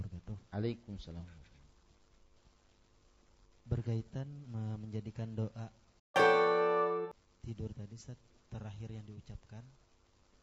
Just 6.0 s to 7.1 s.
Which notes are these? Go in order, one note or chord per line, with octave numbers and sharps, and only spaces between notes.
F3 B3 A4 C#5 D5 G5